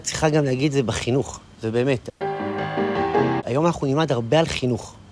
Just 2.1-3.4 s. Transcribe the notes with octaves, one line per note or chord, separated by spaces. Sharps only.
G#1 G4
G#2 G3
G#1
G#2 G3 A#3
E2 G4
C3 E3 G3 A#3 G#4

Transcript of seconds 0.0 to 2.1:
את צריכה גם להגיד זה בחינוך. זה באמת.